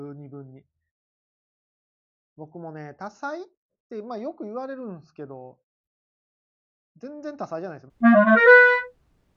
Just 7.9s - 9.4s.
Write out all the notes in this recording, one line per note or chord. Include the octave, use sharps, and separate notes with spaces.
A#3
G#3
A3
A#4
B4